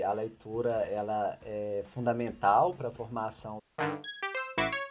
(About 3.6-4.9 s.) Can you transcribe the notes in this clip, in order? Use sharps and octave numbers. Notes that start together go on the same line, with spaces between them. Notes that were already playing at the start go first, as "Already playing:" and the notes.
G2 D3 D#3
G#6
G4
C5 E6
A1 E4 F#4 E5 D6 C7
C#5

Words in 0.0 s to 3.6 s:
a leitura ela é fundamental para a formação